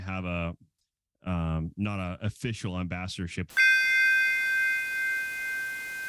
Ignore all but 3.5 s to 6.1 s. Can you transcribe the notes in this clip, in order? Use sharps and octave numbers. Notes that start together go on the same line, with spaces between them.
G6 C7 D#7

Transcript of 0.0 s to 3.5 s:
have a um not a official ambassadorship